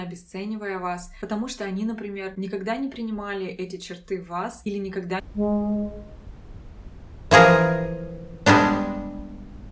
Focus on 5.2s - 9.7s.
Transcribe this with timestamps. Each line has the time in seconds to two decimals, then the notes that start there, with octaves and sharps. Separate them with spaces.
5.36 G#3
7.31 E3 F3 G#4 A#4
8.46 G3 G#3 B3 D4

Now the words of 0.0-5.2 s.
обесценивая вас, потому что они, например, никогда не принимали эти черты в вас или никогда